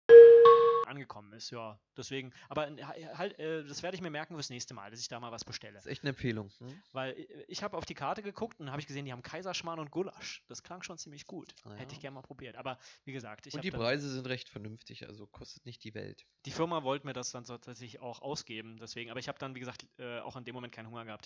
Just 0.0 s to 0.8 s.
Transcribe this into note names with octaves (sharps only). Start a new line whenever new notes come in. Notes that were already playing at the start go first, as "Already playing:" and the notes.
A#4
C#6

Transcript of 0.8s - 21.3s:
angekommen ist. Ja, deswegen. Aber äh, halt, äh, das werde ich mir merken fürs nächste Mal, dass ich da mal was bestelle. Das ist echt eine Empfehlung. Hm? Weil äh, ich habe auf die Karte geguckt und habe ich gesehen, die haben Kaiserschmarrn und Gulasch. Das klang schon ziemlich gut. Ah, ja. Hätte ich gerne mal probiert. Aber wie gesagt, ich Und die Preise sind recht vernünftig, also kostet nicht die Welt. die Firma wollte mir das dann tatsächlich auch ausgeben, deswegen, aber ich habe dann, wie gesagt, äh, auch in dem Moment keinen Hunger gehabt.